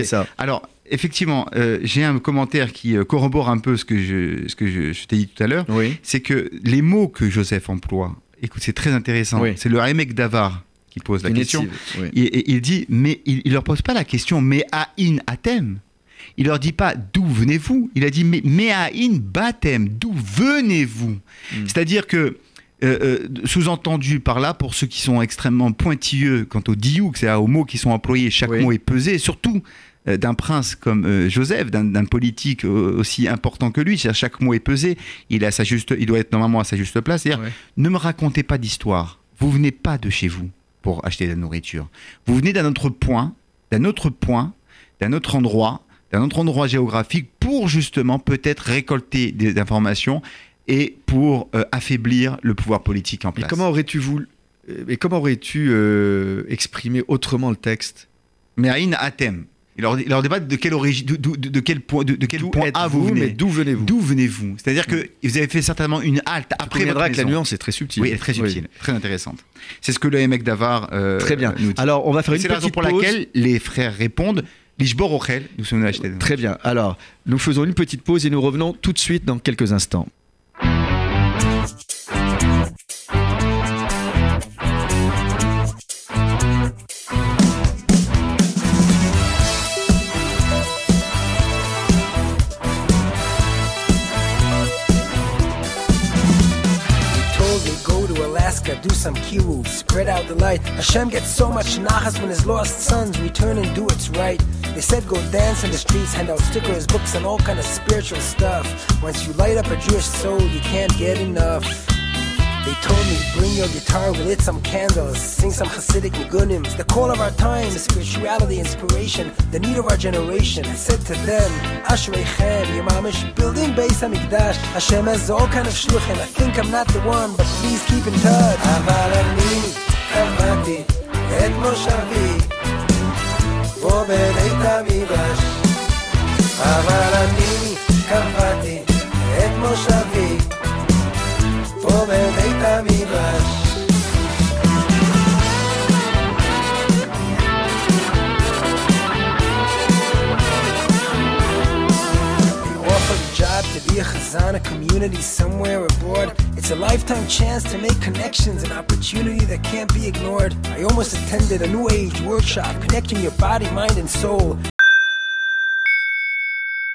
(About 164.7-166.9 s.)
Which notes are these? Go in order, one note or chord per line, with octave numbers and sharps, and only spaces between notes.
G6
C#7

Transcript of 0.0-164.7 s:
ça. Alors, effectivement, euh, j'ai un commentaire qui corrobore un peu ce que je, ce que je, je t'ai dit tout à l'heure. Oui. C'est que les mots que Joseph emploie, écoute, c'est très intéressant. Oui. C'est le Hamek Davar qui pose la question. Oui. Et, et il dit, mais il, il leur pose pas la question, mais à in atem. il leur dit pas d'où venez-vous, il a dit mais me'ain batem, d'où venez-vous? Mm. C'est-à-dire que euh, euh, sous-entendu par là, pour ceux qui sont extrêmement pointilleux quant au diouk, c'est-à-dire aux mots qui sont employés, chaque Oui. mot est pesé, surtout euh, d'un prince comme euh, Joseph, d'un politique euh, aussi important que lui, c'est-à-dire chaque mot est pesé, il, à sa juste, il doit être normalement à sa juste place, c'est-à-dire Ouais. ne me racontez pas d'histoire, vous venez pas de chez vous pour acheter de la nourriture, vous venez d'un autre point, d'un autre point, d'un autre endroit, d'un autre endroit géographique pour justement peut-être récolter des informations et pour euh, affaiblir le pouvoir politique en Mais place. comment aurais-tu voulu, euh, mais comment aurais-tu euh, exprimé autrement le texte? Mais Aïn Atem, il leur, il leur pas de quelle origine, de, de- de quel point, de, de quel point A vous mais venez. d'où venez-vous D'où venez-vous C'est-à-dire que vous avez fait certainement une halte après votre que la nuance est très subtile. Oui, elle est très Oui. subtile, très intéressante. C'est ce que le mec d'Avar euh, Très bien. nous dit. Alors, on va faire une C'est la raison petite pour pause. laquelle les frères répondent Lishbor Ochel, nous sommes achetés. Très bien. Alors, nous faisons une petite pause et nous revenons tout de suite dans quelques instants. Do some kiruv, spread out the light. Hashem gets so much nachas when his lost sons return and do what's right. They said go dance in the streets, hand out stickers, books, and all kind of spiritual stuff. Once you light up a Jewish soul, you can't get enough. They told me, bring your guitar, we lit some candles, sing some Hasidic nigunim. The call of our time is spirituality, inspiration, the need of our generation. I said to them, Ashreichem, Yamamish, building base Hamikdash. Hashem has all kind of shluchim. I think I'm not the one, but please keep in touch. אבל אני קבעתי את מושבי פה בבית המדרש. אבל אני קבעתי את מושבי פה בבית המדרש. They offered a job to be a chazan, a community somewhere abroad. It's a lifetime chance to make connections, an opportunity that can't be ignored. I almost attended a new age workshop, connecting your body, mind, and soul.